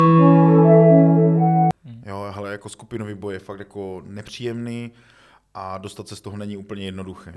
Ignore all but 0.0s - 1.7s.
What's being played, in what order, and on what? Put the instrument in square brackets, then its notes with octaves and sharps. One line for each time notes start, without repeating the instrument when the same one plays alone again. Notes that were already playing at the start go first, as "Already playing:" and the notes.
Already playing: [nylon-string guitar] E3 [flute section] C#6
[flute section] C#4
A4
E5
C#4
A4
F#5